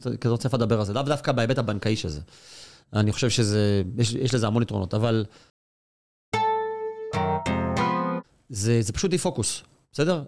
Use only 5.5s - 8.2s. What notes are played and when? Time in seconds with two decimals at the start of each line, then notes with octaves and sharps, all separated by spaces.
6.33 A4
7.13 F#2 D#3 E5 A#5
7.46 F2 C3 G#3
7.77 F3 B3 C5 B5 F6